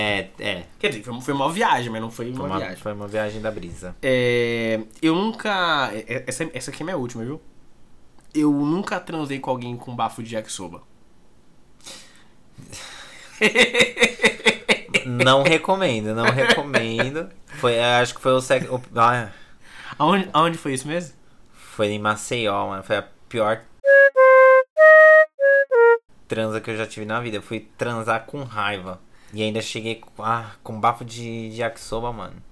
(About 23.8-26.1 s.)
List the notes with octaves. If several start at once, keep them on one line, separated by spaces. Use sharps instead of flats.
C#5
C5
D#5
C#5
C5
A#4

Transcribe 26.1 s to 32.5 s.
transa que eu já tive na vida. Eu fui transar com raiva. E ainda cheguei com, ah, com bafo de, de yakisoba, mano.